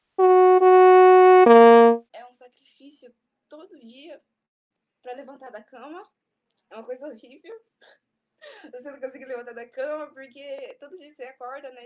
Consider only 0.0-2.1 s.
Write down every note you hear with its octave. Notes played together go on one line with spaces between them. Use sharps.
F#4
F#4
A#3